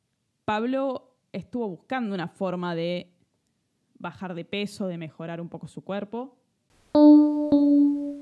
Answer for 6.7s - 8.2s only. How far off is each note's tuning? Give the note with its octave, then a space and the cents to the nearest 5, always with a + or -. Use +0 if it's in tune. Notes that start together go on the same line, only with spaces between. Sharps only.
D4 +25
D4 -40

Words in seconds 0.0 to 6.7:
Pablo estuvo buscando una forma de bajar de peso, de mejorar un poco su cuerpo,